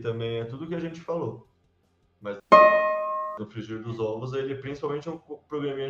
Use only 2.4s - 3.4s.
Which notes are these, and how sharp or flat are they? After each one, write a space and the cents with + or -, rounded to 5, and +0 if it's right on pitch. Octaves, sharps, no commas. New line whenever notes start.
D#5 +0 C6 +40